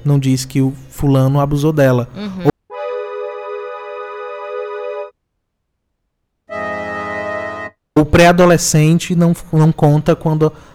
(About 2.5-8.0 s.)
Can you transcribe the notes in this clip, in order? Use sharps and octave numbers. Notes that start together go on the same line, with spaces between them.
G#4 B4 D5 D#6
F2 G#2 G#3 D#5 E5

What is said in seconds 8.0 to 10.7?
Ou o pré-adolescente não, não conta quando